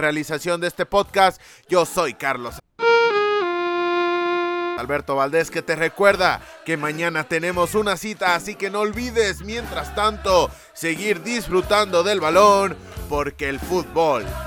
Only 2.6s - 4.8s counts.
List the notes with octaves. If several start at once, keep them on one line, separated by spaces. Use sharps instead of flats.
A#4
G#4
F4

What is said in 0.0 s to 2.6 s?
realización de este podcast, yo soy Carlos